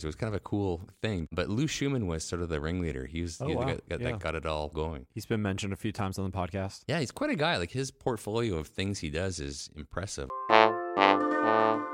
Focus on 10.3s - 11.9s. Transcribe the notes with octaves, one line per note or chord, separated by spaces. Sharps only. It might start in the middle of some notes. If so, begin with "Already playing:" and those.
Already playing: G4 C5
A2 F4 A4
G2 D4
C4
D4
D4
D4
A2
D4
D4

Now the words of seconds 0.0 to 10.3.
It was kind of a cool thing. But Lou Shuman was sort of the ringleader. He was, Oh, he wow. guy that, Yeah. that got it all going. He's been mentioned a few times on the podcast. Yeah, he's quite a guy. Like his portfolio of things he does is impressive.